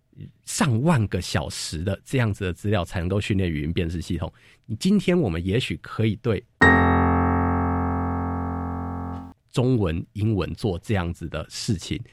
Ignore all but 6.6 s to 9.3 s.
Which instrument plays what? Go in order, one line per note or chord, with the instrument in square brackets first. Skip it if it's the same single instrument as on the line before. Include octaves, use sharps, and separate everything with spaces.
[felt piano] F1 A#6